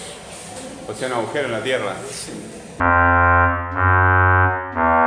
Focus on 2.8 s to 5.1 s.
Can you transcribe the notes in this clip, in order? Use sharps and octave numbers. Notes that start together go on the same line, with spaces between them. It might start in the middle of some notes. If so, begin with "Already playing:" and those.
Already playing: F2
F#2
E2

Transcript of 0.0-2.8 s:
O sea, un agujero en la Tierra Sí.